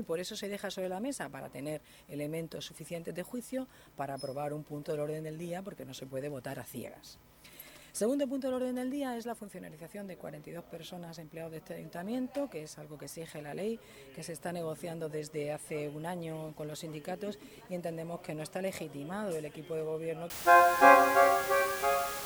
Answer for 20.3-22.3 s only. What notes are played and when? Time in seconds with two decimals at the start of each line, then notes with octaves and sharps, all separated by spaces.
20.46 F4 C5 F5 G#5
20.80 C#4 G4 C5 F5 G#5
21.15 G4 C#5 F5
21.49 G4 C#5 G5
21.82 G#4 C#5 F5 G#5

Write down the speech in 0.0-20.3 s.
y por eso se deja sobre la mesa para tener elementos suficientes de juicio para aprobar un punto del orden del día porque no se puede votar a ciegas. Segundo punto del orden del día es la funcionalización de 42 personas empleados de este ayuntamiento, que es algo que exige la ley, que se está negociando desde hace un año con los sindicatos y entendemos que no está legitimado el equipo de gobierno,